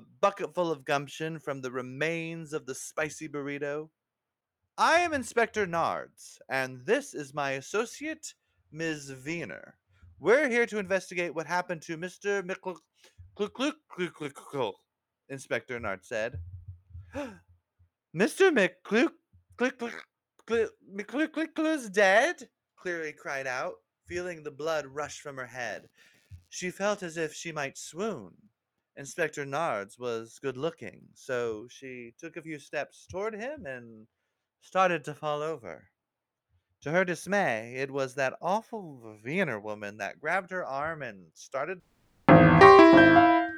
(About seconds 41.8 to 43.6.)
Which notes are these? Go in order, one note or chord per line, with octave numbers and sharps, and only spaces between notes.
G#1 E2
G4 C6 C#6 A#6
E4
G#1 G6
F5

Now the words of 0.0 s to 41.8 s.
bucketful of gumption from the remains of the spicy burrito. I am Inspector Nards, and this is my associate, Ms. Wiener. We're here to investigate what happened to Mr. Mickle. Inspector Nard said. Mr. McCluck's dead? Cleary cried out, feeling the blood rush from her head. She felt as if she might swoon. Inspector Nards was good looking, so she took a few steps toward him and started to fall over. To her dismay, it was that awful Wiener woman that grabbed her arm and started